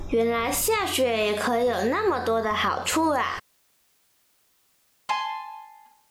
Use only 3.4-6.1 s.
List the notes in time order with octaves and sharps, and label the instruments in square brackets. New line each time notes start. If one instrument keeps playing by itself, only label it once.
[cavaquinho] G#5 A5 C6